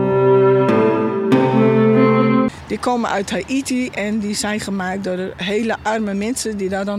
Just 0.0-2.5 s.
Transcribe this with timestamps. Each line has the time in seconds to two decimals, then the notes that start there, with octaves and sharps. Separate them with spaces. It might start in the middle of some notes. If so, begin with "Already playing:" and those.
Already playing: C3 G3
0.69 A2
1.32 C3
1.53 A3
1.95 C4